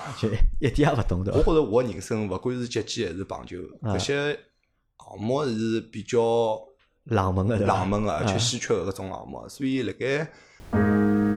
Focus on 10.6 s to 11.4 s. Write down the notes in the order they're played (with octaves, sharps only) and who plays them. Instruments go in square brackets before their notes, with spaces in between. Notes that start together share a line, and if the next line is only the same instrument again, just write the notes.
[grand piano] G#2 [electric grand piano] A#3 D#4 G#4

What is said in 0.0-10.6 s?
就一点也勿懂的我。觉着我人生勿管是击剑还是棒球，啊搿些项目是比较冷门个？冷门个，而且啊稀缺个搿种项目，所以辣盖